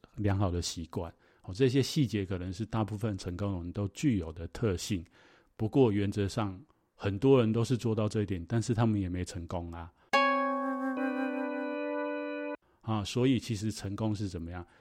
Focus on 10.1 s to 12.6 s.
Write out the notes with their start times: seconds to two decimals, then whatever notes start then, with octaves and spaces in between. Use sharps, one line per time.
10.13 C4 C#5 G#5
10.97 D4 B4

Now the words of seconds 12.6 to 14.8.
啊，所以其实成功是怎么样？